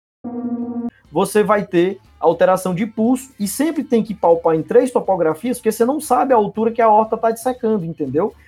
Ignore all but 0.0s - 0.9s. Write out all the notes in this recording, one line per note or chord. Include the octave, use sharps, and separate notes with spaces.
A#3 B3
B3
B3